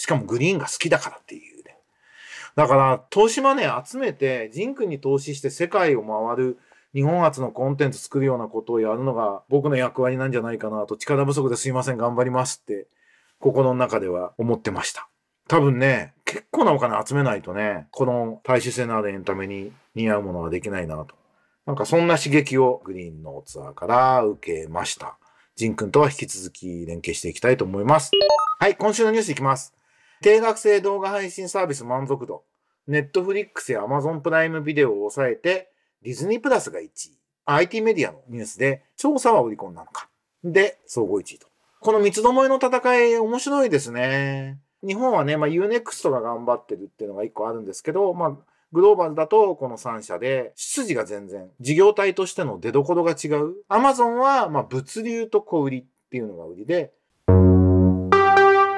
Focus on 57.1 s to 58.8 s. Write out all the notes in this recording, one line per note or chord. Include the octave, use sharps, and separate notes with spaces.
F#2
G4
G4